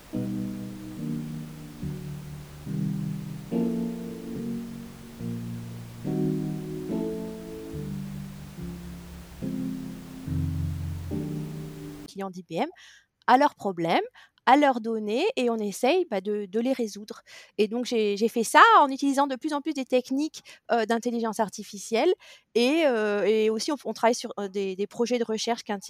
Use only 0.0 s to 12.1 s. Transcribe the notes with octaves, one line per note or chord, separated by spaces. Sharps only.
B2 G3 B3 D#4
D#3 F#3 A#3 D4
D2 D3 F#3
C3 D#3 G3
F3 A#3 C#4 E4 A4
C#3 F#3 A#3
A#2 F3 A#3
D#3 G3 C4 D#4 F#4
F3 A3 C#4 E4 A4
D2 D3 G3
C#2 C#3 F3
C#3 F3 G#3 C4
F2 C3 D#3
D#3 F#3 A3 D4 G4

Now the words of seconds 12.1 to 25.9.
clients d'IBM à leurs problèmes, à leurs données et on essaye bah, de, les résoudre. Et donc j'ai fait ça en utilisant de plus en plus des techniques d'intelligence artificielle et, aussi on, travaille sur des, projets de recherche qui,